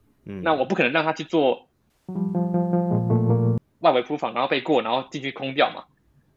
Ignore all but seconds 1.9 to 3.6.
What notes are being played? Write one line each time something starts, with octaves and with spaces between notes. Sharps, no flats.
F#3
F3 G3
F3
F3
F3
A#2 G#3
A#2 A3
A#2 A#3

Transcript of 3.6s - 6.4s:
外围扑防，然后被过，然后进去空掉嘛，